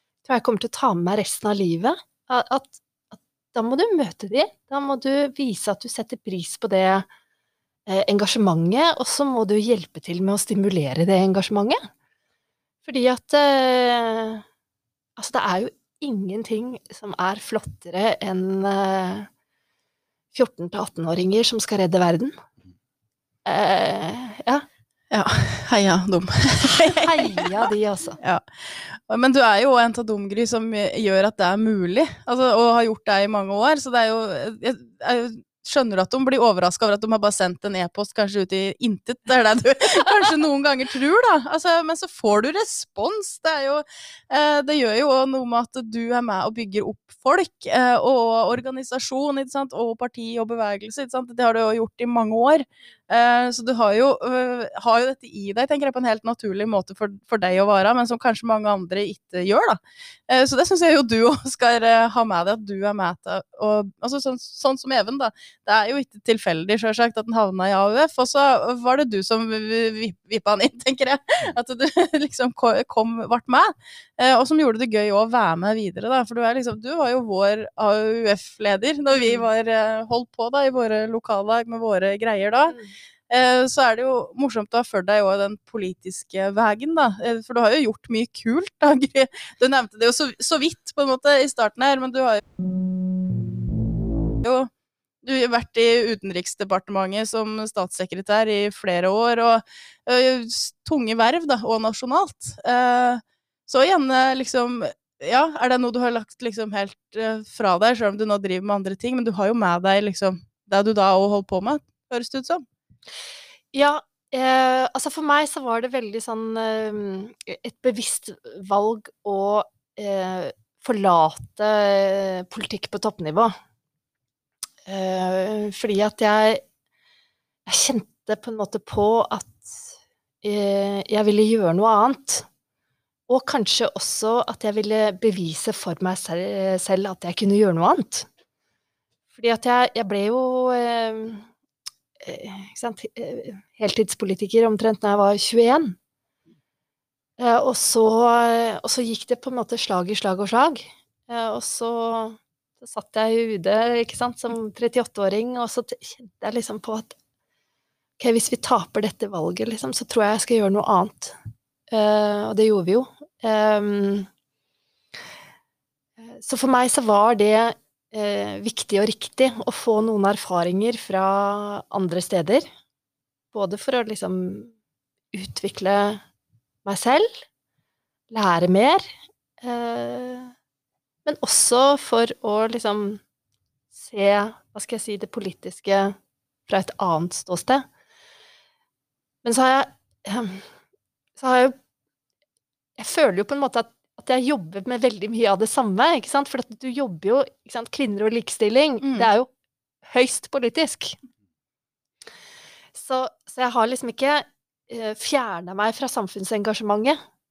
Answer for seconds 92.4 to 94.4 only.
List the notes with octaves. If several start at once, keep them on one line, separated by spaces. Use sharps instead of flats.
F#3
A#2
A1